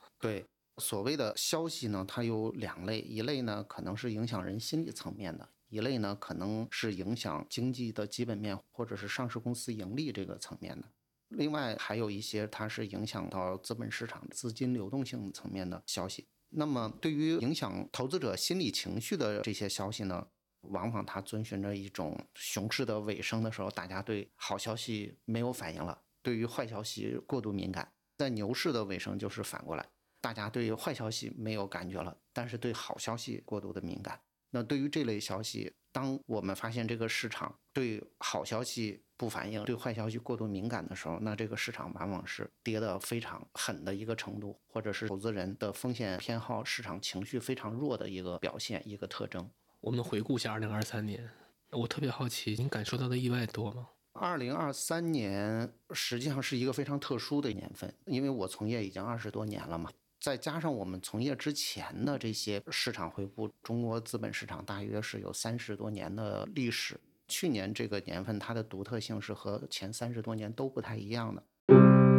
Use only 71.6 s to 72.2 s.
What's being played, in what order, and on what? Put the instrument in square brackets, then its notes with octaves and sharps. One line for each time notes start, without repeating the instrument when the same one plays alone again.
[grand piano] C3 G3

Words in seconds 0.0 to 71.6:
对，所谓的消息呢，它有两类，一类呢可能是影响人心理层面的，一类呢可能是影响经济的基本面或者是上市公司盈利这个层面的。另外还有一些，它是影响到资本市场资金流动性层面的消息。那么，对于影响投资者心理情绪的这些消息呢，往往它遵循着一种熊市的尾声的时候，大家对好消息没有反应了，对于坏消息过度敏感。在牛市的尾声就是反过来，大家对坏消息没有感觉了，但是对好消息过度的敏感。那对于这类消息，当我们发现这个市场对好消息，不反应对坏消息过度敏感的时候，那这个市场往往是跌得非常狠的一个程度，或者是投资人的风险偏好、市场情绪非常弱的一个表现、一个特征。我们回顾一下二零二三年，我特别好奇，您感受到的意外多吗？二零二三年实际上是一个非常特殊的年份，因为我从业已经二十多年了嘛，再加上我们从业之前的这些市场回顾，中国资本市场大约是有三十多年的历史。去年这个年份，它的独特性是和前三十多年都不太一样的。